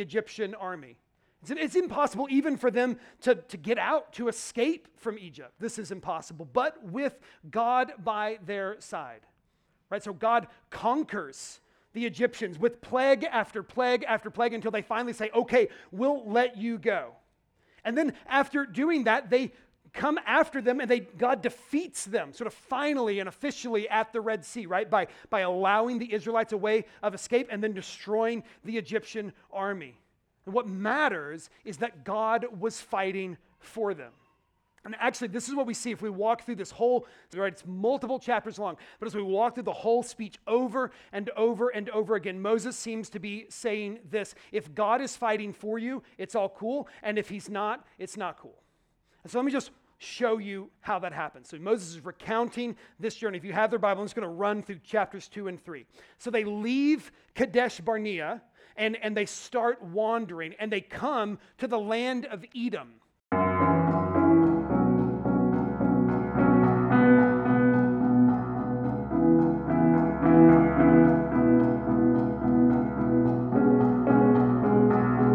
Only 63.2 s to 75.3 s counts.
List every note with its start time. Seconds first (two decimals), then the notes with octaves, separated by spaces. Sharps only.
63.32 F#2
63.59 E3 C#4 E4
63.87 F#2
64.14 E3 C#4 E4
64.42 C#2
64.70 B2 F#3 C#4
64.97 C#2
65.25 B2 F#3 C#4
65.52 C#2
65.80 B2 F#3 C#4
66.08 C#2
66.35 B2 F#3 C#4
66.63 B1
66.90 B2 B3
67.18 B1
67.45 B2 B3
67.73 B1
68.01 B2 B3
68.28 B1
68.56 B2 B3
68.83 C#2
69.11 C#3 E3 B3 E4
69.38 C#2
69.66 C#3 E3 B3 E4
69.93 C#2
70.21 C#3 E3 B3 E4
70.49 C#2
70.76 C#3 E3 B3 E4
71.04 C#2
71.32 B2 B3 E4
71.60 C#2
71.87 B2 B3 E4
72.14 C#2
72.41 B2 B3 E4
72.70 C#2
72.97 B2 B3 E4
73.25 B1
73.52 B2 G#3 C#4
73.80 B1
74.07 B2 G#3 C#4
74.35 B1
74.62 B2 G#3 C#4
74.90 B1
75.17 B2 G#3